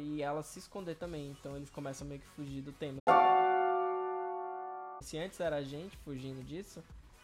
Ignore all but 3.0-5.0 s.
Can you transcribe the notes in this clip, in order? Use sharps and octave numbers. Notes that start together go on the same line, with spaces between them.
F#4 D5 F5 A5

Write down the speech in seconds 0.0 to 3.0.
E ela se esconder também. Então eles começam meio que fugir do tema.